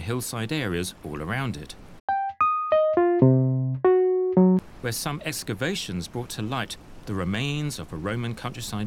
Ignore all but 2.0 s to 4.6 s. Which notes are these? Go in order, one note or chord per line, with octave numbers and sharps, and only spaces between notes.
G5
D#6
D#5
F4
C3
F#4
F#3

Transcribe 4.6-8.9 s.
where some excavations brought to light the remains of a Roman countryside